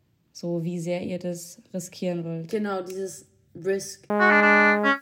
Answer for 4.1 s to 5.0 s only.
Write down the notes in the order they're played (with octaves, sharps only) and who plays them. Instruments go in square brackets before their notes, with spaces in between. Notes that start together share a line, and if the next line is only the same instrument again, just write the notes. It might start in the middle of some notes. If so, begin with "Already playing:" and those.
Already playing: [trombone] G#3
[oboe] F#4
D4
D4
C#4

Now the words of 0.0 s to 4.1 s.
so wie sehr ihr das riskieren wollt. Genau, dieses Risk.